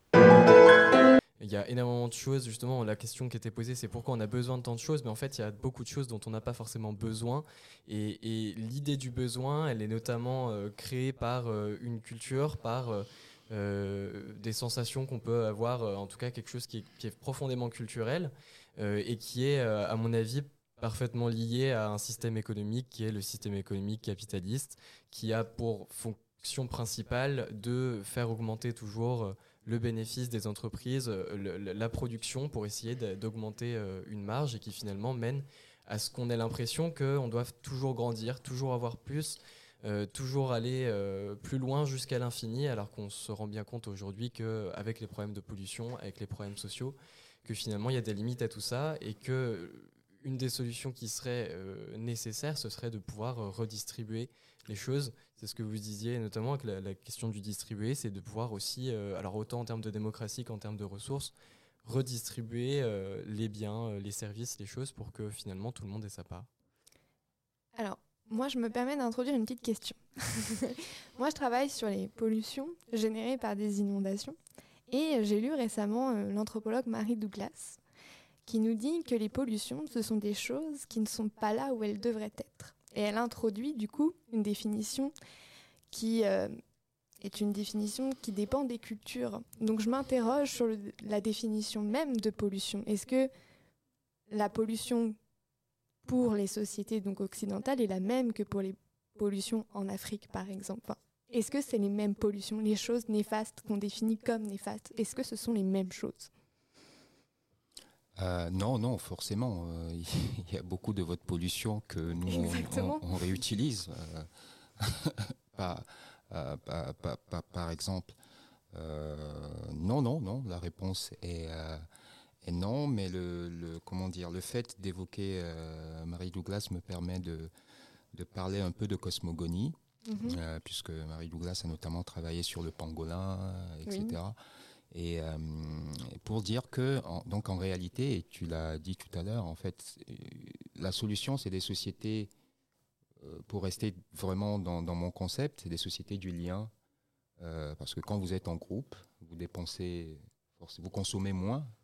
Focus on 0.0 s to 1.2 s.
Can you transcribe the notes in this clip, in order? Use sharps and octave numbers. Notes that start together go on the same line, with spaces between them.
A1 A#2 F3 B4
G#5
E4 A4 B4
C6 F#6 G#6
C4 E5